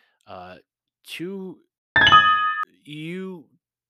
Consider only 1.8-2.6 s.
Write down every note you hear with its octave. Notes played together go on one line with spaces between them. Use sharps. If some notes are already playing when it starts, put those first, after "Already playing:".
A6
G#6
F#7
D#6